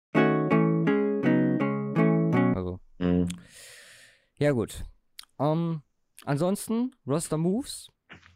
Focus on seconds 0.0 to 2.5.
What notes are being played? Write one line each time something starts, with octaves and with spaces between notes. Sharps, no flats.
D#3 A3 C#4 F#4 C#5
E3 A3 C#4
G#3 C#4 G#4 C#5
C#3 F#3 B3 D#4
C#3 G#3 C#4
E3 A3 C#4
B2 F#3 C#4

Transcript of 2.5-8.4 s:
Also, Mhm. Ja, gut. Ähm, ansonsten, Roster Moves.